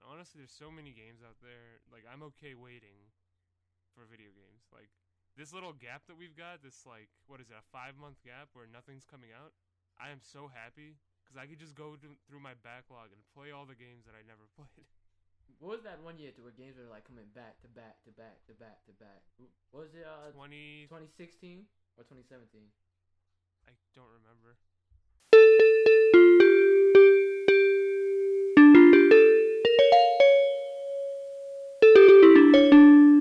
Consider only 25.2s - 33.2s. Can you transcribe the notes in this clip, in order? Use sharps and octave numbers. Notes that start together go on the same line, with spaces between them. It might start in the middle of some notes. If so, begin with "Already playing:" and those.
A4
A4
A4
F4
G4
G4
G4
D4
F4
G4
A4
A#4
C#5
F5
C#5
A4
G4
G4
E4
D4
C#5
D4